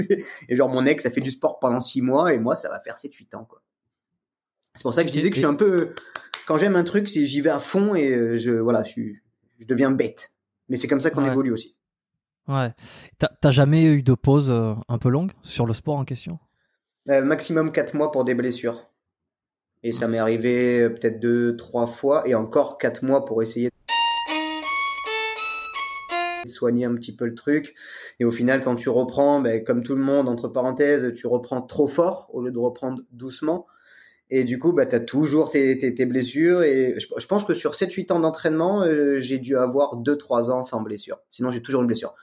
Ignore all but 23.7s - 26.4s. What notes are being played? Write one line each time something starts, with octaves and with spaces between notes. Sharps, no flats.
A#5
D#4
C#6
A4
E6
C#6
F4